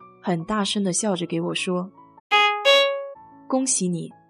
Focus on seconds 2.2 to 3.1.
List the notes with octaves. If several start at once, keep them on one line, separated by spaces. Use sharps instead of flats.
G#4
C#5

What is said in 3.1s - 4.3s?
：“恭喜你，